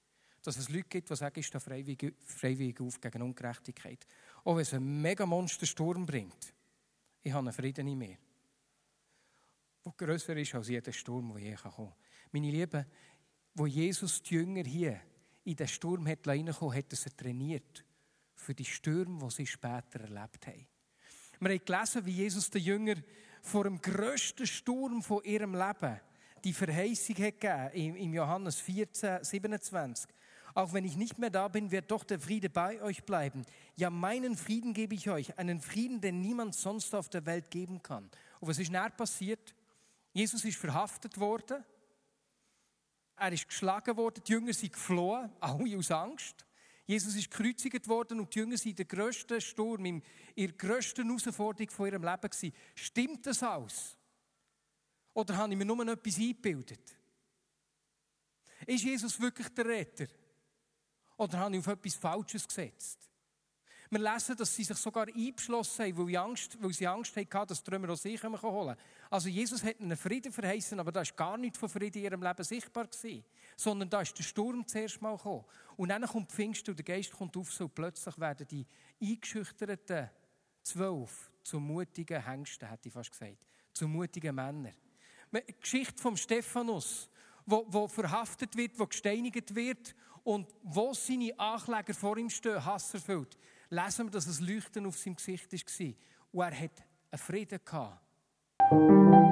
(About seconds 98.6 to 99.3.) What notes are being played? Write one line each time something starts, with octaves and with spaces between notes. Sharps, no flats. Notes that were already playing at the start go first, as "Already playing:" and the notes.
Already playing: G5
D#3
G3
E3
G5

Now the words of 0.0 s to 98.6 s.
dass es Leute gibt, die sagen, ich stehe freiwillig, freiwillig auf gegen Ungerechtigkeit. Auch wenn es einen mega Monstersturm bringt. Ich habe einen Frieden in mir. Der grösser ist als jeder Sturm, der je kommen kann. Meine Lieben, wo Jesus die Jünger hier in den Sturm hat reinkommen, hat er sie trainiert für die Stürme, die sie später erlebt haben. Wir haben gelesen, wie Jesus den Jünger vor dem grössten Sturm von ihrem Leben die Verheißung hat gegeben, im Johannes 14, 27. Auch wenn ich nicht mehr da bin, wird doch der Friede bei euch bleiben. Ja, meinen Frieden gebe ich euch, einen Frieden, den niemand sonst auf der Welt geben kann. Und was ist näher passiert? Jesus ist verhaftet worden. Er ist geschlagen worden. Die Jünger sind geflohen, alle aus Angst. Jesus ist gekreuzigt worden und die Jünger sind in der grössten Sturm, in der grössten Herausforderung von ihrem Leben gewesen. Stimmt das alles? Oder habe ich mir nur etwas eingebildet? Ist Jesus wirklich der Retter? Oder habe ich auf etwas Falsches gesetzt? Wir lesen, dass sie sich sogar eingeschlossen haben, weil, sie Angst, weil sie Angst hatten, dass die Römer auch sie holen können. Also Jesus hat ihnen Frieden verheißen, aber da war gar nichts von Frieden in ihrem Leben sichtbar. Gewesen. Sondern da ist der Sturm zuerst mal gekommen. Und dann kommt Pfingst und der Geist kommt auf so und plötzlich werden die eingeschüchterten zwölf zu mutigen Hengsten, hätte ich fast gesagt. Zu mutigen Männern. Die Geschichte vom Stephanus, wo, wo verhaftet wird, wo gesteinigt wird und wo seine Ankläger vor ihm stehen, hasserfüllt, lesen wir, dass ein Leuchten auf seinem Gesicht war. Und er hat einen Frieden gehabt,